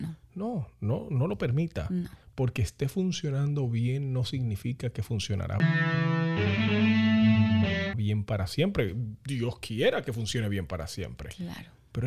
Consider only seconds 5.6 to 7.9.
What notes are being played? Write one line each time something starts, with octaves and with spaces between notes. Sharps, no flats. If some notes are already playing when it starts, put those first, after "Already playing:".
Already playing: D3 E3
C#3
G2 G#3
G3
G#2 A3
G#3
A3
A2
G#2
G2
F2 G3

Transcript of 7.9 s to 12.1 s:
bien para siempre. Dios quiera que funcione bien para siempre. Claro. Pero